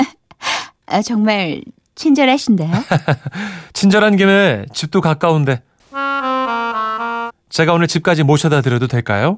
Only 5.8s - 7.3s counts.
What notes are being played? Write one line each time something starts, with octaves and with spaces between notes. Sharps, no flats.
C#4
C4
A#3
A3
A#3